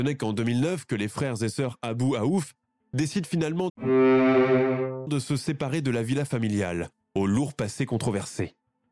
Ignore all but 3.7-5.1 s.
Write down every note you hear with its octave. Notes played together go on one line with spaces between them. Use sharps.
C3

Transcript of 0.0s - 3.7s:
n'est qu'en 2009 que les frères et sœurs Abu Aouf décide finalement